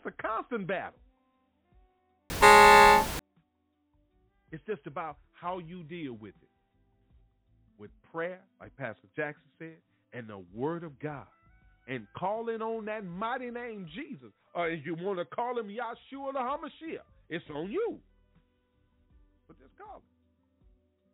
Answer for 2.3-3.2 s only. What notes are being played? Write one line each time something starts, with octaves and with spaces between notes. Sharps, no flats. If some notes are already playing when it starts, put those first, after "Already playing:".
G#3 C#5 A5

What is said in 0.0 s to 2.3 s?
a constant battle.